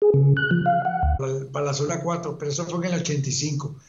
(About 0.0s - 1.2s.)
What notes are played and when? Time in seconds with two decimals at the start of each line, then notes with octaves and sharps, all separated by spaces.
0.02 G#4
0.14 C#3
0.37 F#6
0.51 F3
0.66 F5
0.85 F#5
1.03 D2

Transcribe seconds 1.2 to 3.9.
para, la zona 4, pero eso fue en el 85.